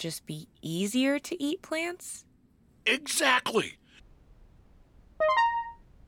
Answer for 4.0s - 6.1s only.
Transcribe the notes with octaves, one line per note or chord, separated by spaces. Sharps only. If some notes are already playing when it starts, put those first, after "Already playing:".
D#5
C6
A#5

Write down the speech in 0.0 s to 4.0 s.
just be easier to eat plants? Exactly!